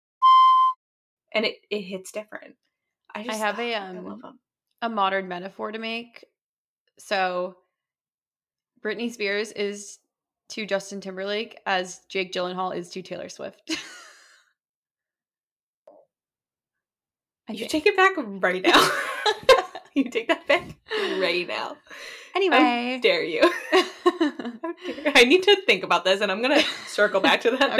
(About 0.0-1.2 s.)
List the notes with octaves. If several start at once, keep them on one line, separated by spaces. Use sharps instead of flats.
C6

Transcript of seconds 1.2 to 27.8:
and it, it hits different. I just have a, I um, love them. a modern metaphor to make. So Britney Spears is to Justin Timberlake as Jake Gyllenhaal is to Taylor Swift. You take it back right now. you take that back right now. How anyway. dare you? How dare- I need to think about this and I'm gonna circle back to that.